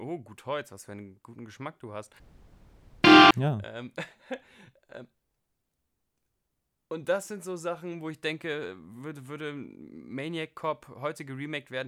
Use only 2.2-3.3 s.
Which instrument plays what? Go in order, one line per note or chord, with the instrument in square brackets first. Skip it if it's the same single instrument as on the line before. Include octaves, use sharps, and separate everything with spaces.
[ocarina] D#4 [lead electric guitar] F4 G4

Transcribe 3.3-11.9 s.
ja, Ähm, ähm, und das sind so Sachen, wo ich denke, würde, würde Maniac Cop heute geremaked werden,